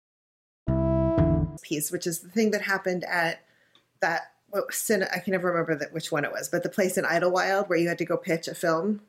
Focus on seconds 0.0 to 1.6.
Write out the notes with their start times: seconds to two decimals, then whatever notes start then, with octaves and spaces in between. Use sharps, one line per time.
0.68 C2 E4
1.18 G#1 E2 D3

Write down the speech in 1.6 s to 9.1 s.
piece, which is the thing that happened at that. What, I can never remember that which one it was, but the place in Idyllwild where you had to go pitch a film